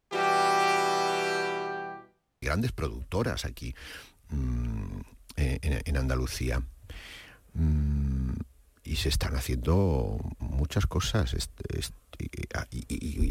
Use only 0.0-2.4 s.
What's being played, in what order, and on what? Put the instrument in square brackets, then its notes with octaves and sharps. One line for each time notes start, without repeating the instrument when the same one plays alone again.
[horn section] B2 E3 G3 F#4 G4